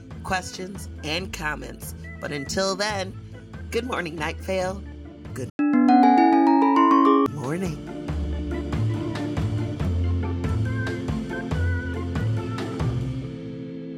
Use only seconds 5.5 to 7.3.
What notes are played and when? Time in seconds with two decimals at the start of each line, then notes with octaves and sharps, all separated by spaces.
5.59 D4
5.73 B3
5.89 C#4 F#5
6.03 A4 G#5
6.18 E4 G#5
6.33 C#4 G#5
6.47 C#4 A#5
6.62 A4 B5
6.76 E4 C6
6.91 C#4 C#6
7.05 G#4 D6